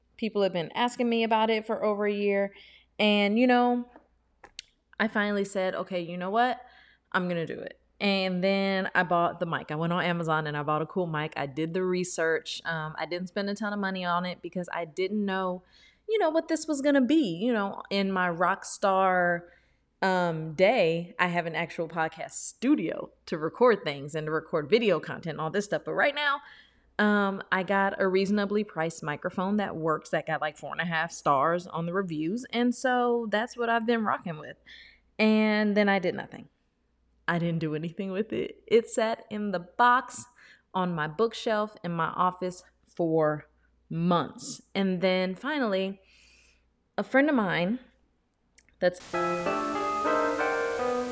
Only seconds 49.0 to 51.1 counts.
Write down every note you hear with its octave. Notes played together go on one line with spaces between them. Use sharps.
F3 E5 G#5
A3 D4 G4 A4 D5 A5
G#4
D4 D#4 A#4 C5 E5
A#4 C5 D5 F#5 G5
B3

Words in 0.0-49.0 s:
People have been asking me about it for over a year. And you know, I finally said, okay, you know what? I'm going to do it. And then I bought the mic. I went on Amazon and I bought a cool mic. I did the research. Um, I didn't spend a ton of money on it because I didn't know, you know, what this was going to be. You know, in my rock star um, day, I have an actual podcast studio to record things and to record video content and all this stuff. But right now, um, I got a reasonably priced microphone that works that got like four and a half stars on the reviews. And so that's what I've been rocking with. And then I did nothing. I didn't do anything with it. It sat in the box on my bookshelf in my office for months. And then finally, a friend of mine that's